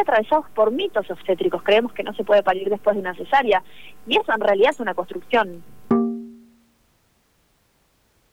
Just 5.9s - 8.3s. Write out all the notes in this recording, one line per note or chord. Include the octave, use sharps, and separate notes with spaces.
A#3 G4